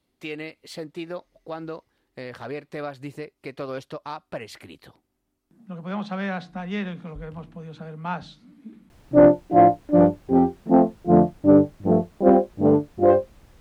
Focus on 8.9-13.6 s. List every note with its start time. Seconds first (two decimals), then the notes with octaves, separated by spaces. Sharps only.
9.14 C3 F3 D4
9.52 A2 F3 D4 F4
9.91 G2 F3 D4
10.30 F2 F3 C4 G4
10.68 F3 A3 C4
11.06 F2 D3 F3 A3 F4
11.44 G2 D3 G3 D4
11.83 G2 F3 A3
12.21 G3 C4 F4 C5
12.60 G2 D3 A3 D4
12.99 G2 G3 F4 C5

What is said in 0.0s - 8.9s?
tiene sentido cuando eh, Javier Tebas dice que todo esto ha prescrito. Lo que podemos saber hasta ayer y lo que hemos podido saber más